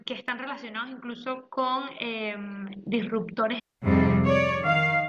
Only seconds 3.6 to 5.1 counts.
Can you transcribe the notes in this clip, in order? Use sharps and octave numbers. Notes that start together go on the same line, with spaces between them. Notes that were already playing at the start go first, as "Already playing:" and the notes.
F2 G#2 C3 G3
C#5 D5
D#3 F5